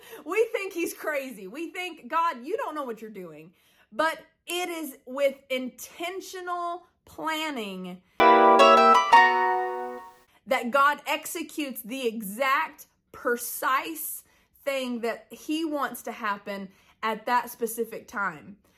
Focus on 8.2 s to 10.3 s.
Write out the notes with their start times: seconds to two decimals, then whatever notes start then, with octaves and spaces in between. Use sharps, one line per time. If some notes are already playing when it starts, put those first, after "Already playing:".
Already playing: A#3 E4 G4 B4 D5
8.59 C#5 E5
8.77 E5 G5
8.94 B5 D6
9.12 B3 F#4 A#5 C#6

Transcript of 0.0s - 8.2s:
we think he's crazy. We think, God, you don't know what you're doing. But it is with intentional planning